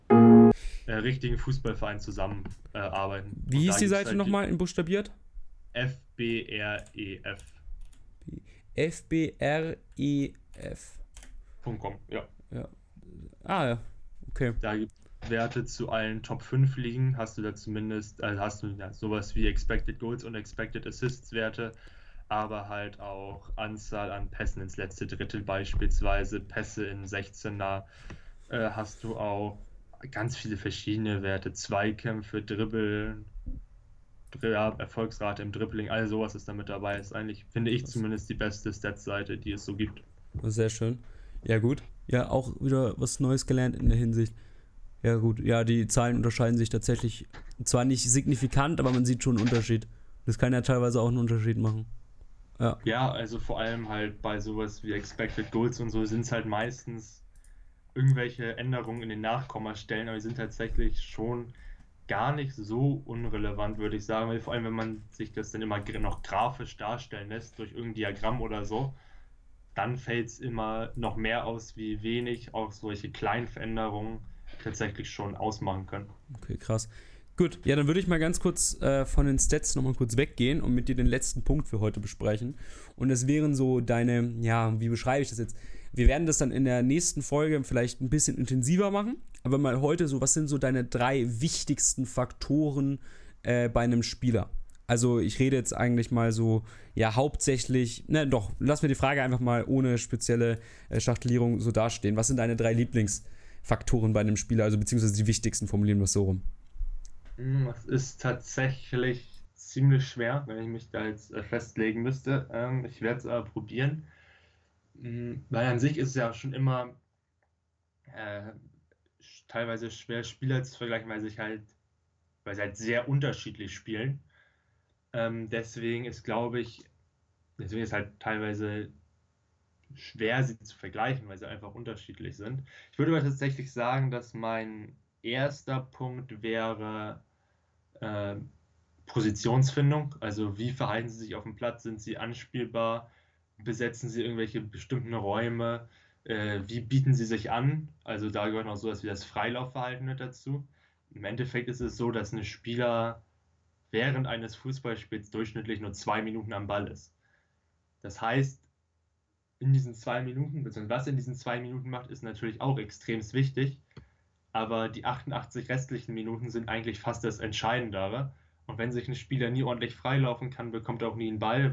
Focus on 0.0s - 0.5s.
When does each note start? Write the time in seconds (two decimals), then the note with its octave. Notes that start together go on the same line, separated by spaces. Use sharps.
0.10 A#2 G#4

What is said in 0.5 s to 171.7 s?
äh, richtigen Fußballvereinen zusammenarbeiten. Wie hieß die Seite halt nochmal in buchstabiert? F-B-R-E-F. F-B-R-E-F. .com, ja. ja. Ah, ja. Okay. Da gibt Werte zu allen Top 5 liegen, hast du da zumindest, also hast du ja, sowas wie Expected Goals und Expected Assists Werte, aber halt auch Anzahl an Pässen ins letzte Drittel beispielsweise, Pässe in 16er, äh, hast du auch ganz viele verschiedene Werte, Zweikämpfe, Dribbeln, ja, Erfolgsrate im Dribbling, all sowas ist da mit dabei. Ist eigentlich, finde ich zumindest, die beste Stats-Seite, die es so gibt. Sehr schön. Ja, gut. Ja, auch wieder was Neues gelernt in der Hinsicht. Ja, gut. Ja, die Zahlen unterscheiden sich tatsächlich zwar nicht signifikant, aber man sieht schon einen Unterschied. Das kann ja teilweise auch einen Unterschied machen. Ja. ja, also vor allem halt bei sowas wie Expected Goals und so sind es halt meistens irgendwelche Änderungen in den Nachkommastellen, aber die sind tatsächlich schon gar nicht so unrelevant, würde ich sagen, vor allem, wenn man sich das dann immer noch grafisch darstellen lässt, durch irgendein Diagramm oder so, dann fällt es immer noch mehr aus, wie wenig auch solche kleinen Veränderungen tatsächlich schon ausmachen können. Okay, krass. Gut, ja, dann würde ich mal ganz kurz äh, von den Stats nochmal kurz weggehen und mit dir den letzten Punkt für heute besprechen. Und das wären so deine, ja, wie beschreibe ich das jetzt? Wir werden das dann in der nächsten Folge vielleicht ein bisschen intensiver machen. Aber mal heute so, was sind so deine drei wichtigsten Faktoren äh, bei einem Spieler? Also ich rede jetzt eigentlich mal so, ja, hauptsächlich, ne, doch, lass mir die Frage einfach mal ohne spezielle äh, Schachtelierung so dastehen. Was sind deine drei Lieblingsfaktoren bei einem Spieler, also beziehungsweise die wichtigsten, formulieren wir es so rum? Hm, das ist tatsächlich ziemlich schwer, wenn ich mich da jetzt äh, festlegen müsste. Ähm, ich werde es aber probieren. Hm, weil an sich ist es ja schon immer äh, teilweise schwer, Spieler zu vergleichen, weil sich halt, weil sie halt sehr unterschiedlich spielen. Ähm, deswegen ist, glaube ich, deswegen ist halt teilweise schwer, sie zu vergleichen, weil sie einfach unterschiedlich sind. Ich würde aber tatsächlich sagen, dass mein erster Punkt wäre äh, Positionsfindung. Also wie verhalten sie sich auf dem Platz? Sind sie anspielbar? Besetzen sie irgendwelche bestimmten Räume, äh, wie bieten sie sich an? Also da gehört noch sowas wie das Freilaufverhalten mit dazu. Im Endeffekt ist es so, dass ein Spieler während eines Fußballspiels durchschnittlich nur zwei Minuten am Ball ist. Das heißt, in diesen zwei Minuten, beziehungsweise was in diesen zwei Minuten macht, ist natürlich auch extrem wichtig. Aber die 88 restlichen Minuten sind eigentlich fast das Entscheidendere. Und wenn sich ein Spieler nie ordentlich freilaufen kann, bekommt er auch nie einen Ball.